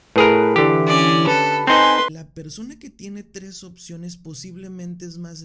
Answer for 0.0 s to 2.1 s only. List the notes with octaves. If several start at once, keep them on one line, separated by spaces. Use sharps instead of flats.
A2 G#4 A#4 B4
D3 E3 G4
C#4 D5
A4 B4
C4 D#4 B4 G#5 C6